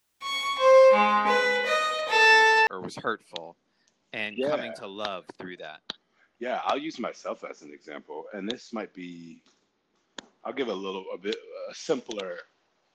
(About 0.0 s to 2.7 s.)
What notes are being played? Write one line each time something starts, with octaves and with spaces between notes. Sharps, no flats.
C#6
C5
G#3
B4
D#5
A4